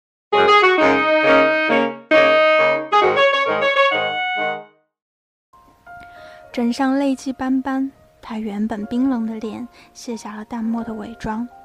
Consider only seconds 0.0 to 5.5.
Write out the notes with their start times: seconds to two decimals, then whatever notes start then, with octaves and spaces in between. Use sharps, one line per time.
0.32 F#2 C#3 G#3 G#4
0.48 G#4
0.63 F#4
0.78 F#2 C#3 G#3 D#4
1.22 C#3 A#3 C#4
1.67 C#3 A#3 C#4
2.12 C#3 A#3 C#4 D#4
2.57 C#3 A#3 C#4
2.92 G#4
3.01 G#2 D#3 G#3 D#4 F#4
3.17 C#5
3.32 C#5
3.46 G#2 D#3 G#3 D#4 A#4
3.62 C#5
3.76 C#5
3.91 G#2 D#3 G#3 D#4 F#5
4.36 D#3 G#3 D#4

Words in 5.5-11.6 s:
枕上泪迹斑斑，他原本冰冷的脸卸下了淡漠的伪装，